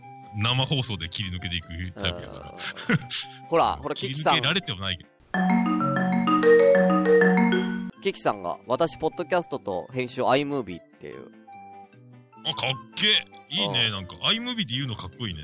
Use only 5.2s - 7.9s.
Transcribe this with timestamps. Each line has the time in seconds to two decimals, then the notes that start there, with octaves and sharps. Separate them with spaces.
5.34 F#3
5.50 A#3
5.66 D#4
5.80 C#3
5.97 F#3
6.13 A#3
6.27 D#4
6.43 A#4
6.59 C#5
6.75 F#3
6.90 D#4
7.05 A#4
7.21 F#3
7.37 A#3
7.52 F#4